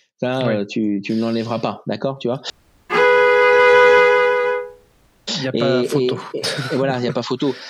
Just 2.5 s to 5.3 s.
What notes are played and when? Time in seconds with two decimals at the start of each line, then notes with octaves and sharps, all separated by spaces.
2.90 G#4 B4